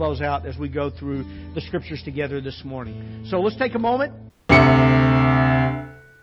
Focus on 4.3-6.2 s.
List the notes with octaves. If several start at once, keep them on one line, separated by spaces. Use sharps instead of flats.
D2 C3 C#7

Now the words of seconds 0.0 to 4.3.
those out as we go through the scriptures together this morning. So let's take a moment,